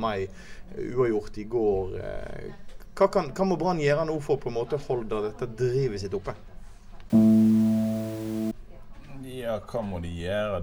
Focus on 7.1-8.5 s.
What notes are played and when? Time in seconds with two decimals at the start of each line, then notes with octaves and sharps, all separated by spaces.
7.12 A2